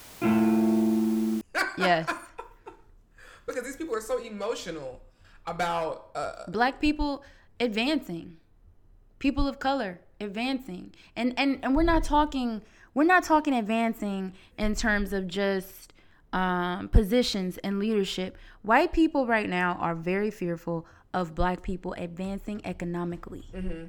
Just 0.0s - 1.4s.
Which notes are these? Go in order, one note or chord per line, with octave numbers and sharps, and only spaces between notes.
A3 E4 F4